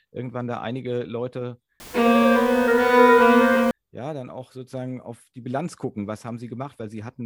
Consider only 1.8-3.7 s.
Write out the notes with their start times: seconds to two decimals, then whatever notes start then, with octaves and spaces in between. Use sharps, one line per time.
1.94 A#3 B4
2.04 C5
2.15 C#5
2.26 C5
2.35 B3
2.46 B4
2.57 B4
2.67 A#4
2.77 B3 B4
2.88 B4
2.98 A#4
3.09 A#4
3.19 A#3 B4
3.41 C5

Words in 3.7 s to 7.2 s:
ja dann auch sozusagen auf die Bilanz gucken, was haben sie gemacht, weil sie hatten